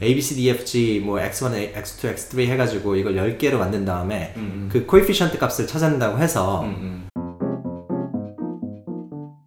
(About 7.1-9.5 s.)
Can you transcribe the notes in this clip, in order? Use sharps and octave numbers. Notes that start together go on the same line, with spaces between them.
F2
C3 F3 G#3 C#4
F2
C3 F3 G#3 C#4
G#2
F3 A#3 D#4
G#2
F3 A#3 D#4
D3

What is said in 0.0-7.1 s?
A, B, C, D, F, G 뭐 X1, X2, X3 해가지고 이걸 10개로 만든 다음에 음, 그 코에피션트 값을 찾아낸다고 해서 음, 음.